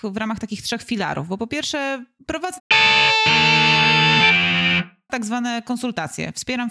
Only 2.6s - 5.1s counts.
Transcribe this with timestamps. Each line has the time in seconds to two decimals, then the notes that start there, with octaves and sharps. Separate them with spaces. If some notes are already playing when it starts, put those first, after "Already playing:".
2.72 A4 C#5 D#5
3.27 D#3 A#3
4.20 F3 G5